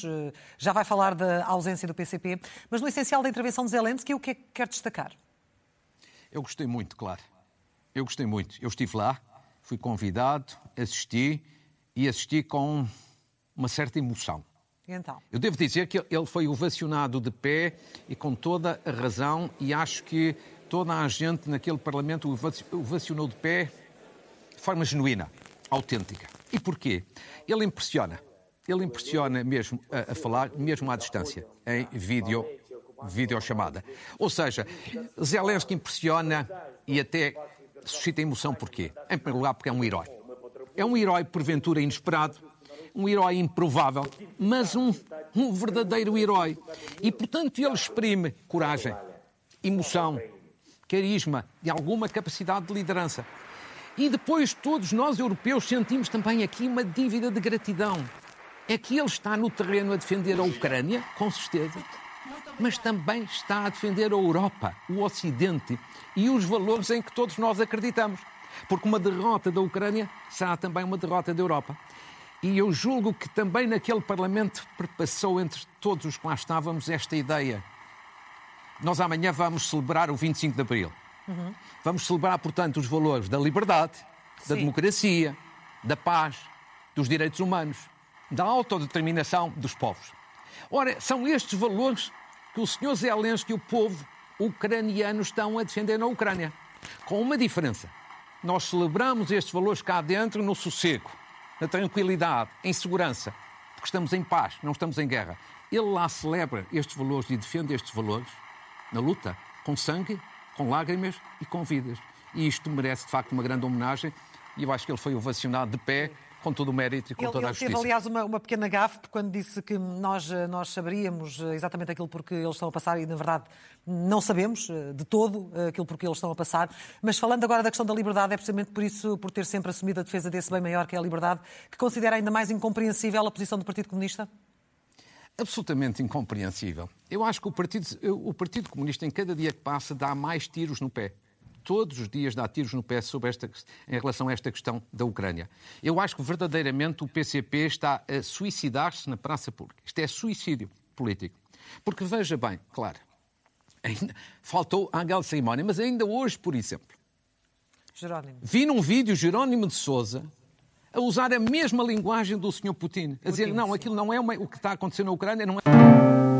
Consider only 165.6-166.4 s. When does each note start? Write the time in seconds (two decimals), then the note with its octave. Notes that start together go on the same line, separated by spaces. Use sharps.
165.66 D3
165.72 A#2
165.79 C3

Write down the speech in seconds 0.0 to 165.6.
Eh, já vai falar da ausência do PCP, mas no essencial da intervenção de Zelensky, o que é que quer destacar? Eu gostei muito, claro. Eu gostei muito. Eu estive lá, fui convidado, assisti e assisti com uma certa emoção. Então? Eu devo dizer que ele foi ovacionado de pé e com toda a razão, e acho que toda a gente naquele Parlamento o ovacionou de pé de forma genuína autêntica. E porquê? Ele impressiona. Ele impressiona mesmo a, a falar, mesmo à distância, em vídeo, videochamada. Ou seja, Zelensky impressiona e até suscita emoção porquê? Em primeiro lugar, porque é um herói. É um herói, porventura, inesperado, um herói improvável, mas um, um verdadeiro herói. E, portanto, ele exprime coragem, emoção, carisma e alguma capacidade de liderança. E depois todos nós europeus sentimos também aqui uma dívida de gratidão. É que ele está no terreno a defender a Ucrânia, com certeza, mas também está a defender a Europa, o Ocidente e os valores em que todos nós acreditamos. Porque uma derrota da Ucrânia será também uma derrota da Europa. E eu julgo que também naquele Parlamento perpassou entre todos os que lá estávamos esta ideia. Nós amanhã vamos celebrar o 25 de Abril. Uhum. Vamos celebrar, portanto, os valores da liberdade, da Sim. democracia, da paz, dos direitos humanos, da autodeterminação dos povos. Ora, são estes valores que o Sr. Zelensky e o povo ucraniano estão a defender na Ucrânia. Com uma diferença. Nós celebramos estes valores cá dentro no sossego, na tranquilidade, em segurança, porque estamos em paz, não estamos em guerra. Ele lá celebra estes valores e defende estes valores na luta, com sangue com lágrimas e com vidas. E isto merece, de facto, uma grande homenagem e eu acho que ele foi ovacionado de pé com todo o mérito e com ele, toda a justiça. Ele teve, aliás, uma, uma pequena gafe quando disse que nós, nós saberíamos exatamente aquilo porque eles estão a passar e, na verdade, não sabemos eh, de todo eh, aquilo porque eles estão a passar. Mas falando agora da questão da liberdade, é precisamente por isso, por ter sempre assumido a defesa desse bem maior que é a liberdade, que considera ainda mais incompreensível a posição do Partido Comunista? Absolutamente incompreensível. Eu acho que o Partido, o Partido Comunista, em cada dia que passa, dá mais tiros no pé. Todos os dias dá tiros no pé sobre esta, em relação a esta questão da Ucrânia. Eu acho que verdadeiramente o PCP está a suicidar-se na praça pública. Isto é suicídio político. Porque veja bem, claro, ainda, faltou Angel Cerimónia, mas ainda hoje, por exemplo, Jerónimo. vi num vídeo Jerónimo de Souza a usar a mesma linguagem do Sr. Putin. A dizer, Putin, não, aquilo não é uma, o que está acontecendo na Ucrânia não